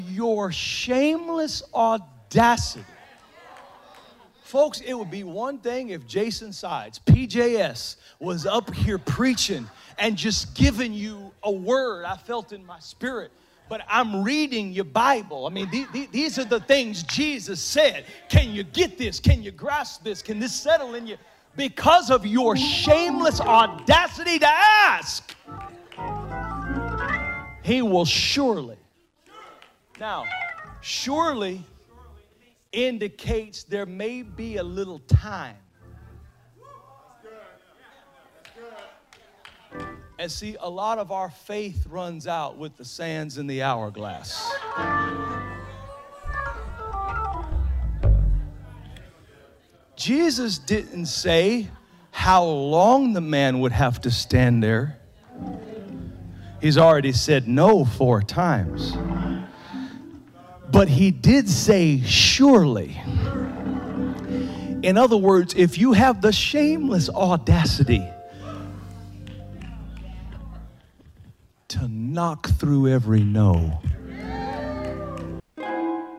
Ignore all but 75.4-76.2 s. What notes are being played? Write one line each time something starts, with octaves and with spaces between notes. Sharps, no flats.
D#4 E4 C5 F#5 G#5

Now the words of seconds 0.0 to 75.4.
your shameless audacity, Folks, it would be one thing if Jason Sides, PJS, was up here preaching and just giving you a word I felt in my spirit. But I'm reading your Bible. I mean, these are the things Jesus said. Can you get this? Can you grasp this? Can this settle in you? Because of your shameless audacity to ask, He will surely. Now, surely indicates there may be a little time. And see, a lot of our faith runs out with the sands in the hourglass. Jesus didn't say how long the man would have to stand there. He's already said no four times. But he did say, surely. In other words, if you have the shameless audacity to knock through every no.